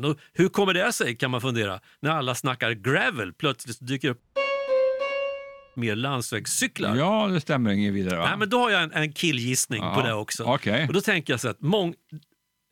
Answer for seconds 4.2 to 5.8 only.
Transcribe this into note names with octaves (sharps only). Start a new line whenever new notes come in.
C#5
C5
C#5